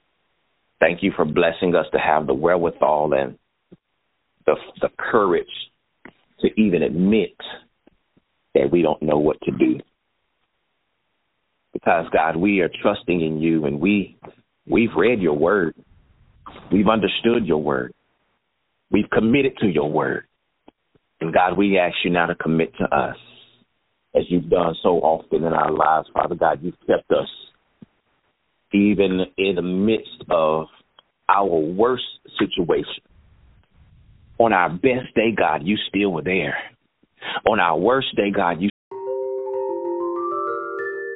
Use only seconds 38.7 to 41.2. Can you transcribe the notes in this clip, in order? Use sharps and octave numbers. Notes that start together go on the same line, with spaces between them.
G4 A#5
C5
G4
G4
A5
C5 A#5
F4 A5
F4 A#5
F4 C6
G4 D6
D5 E6
A#4 F6
G4
A#4 A6
A#4